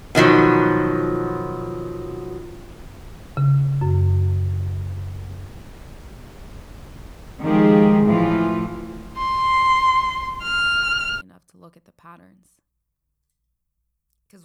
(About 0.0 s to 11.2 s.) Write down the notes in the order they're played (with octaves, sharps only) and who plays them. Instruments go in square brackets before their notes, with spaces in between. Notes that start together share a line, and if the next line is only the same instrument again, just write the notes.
[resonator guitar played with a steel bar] B2 D#3 F3 F#3
[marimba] C#3
F#2
[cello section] D#3 F3 G#3 G4 G#4
A2 E3 F3 F4
[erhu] C6
F6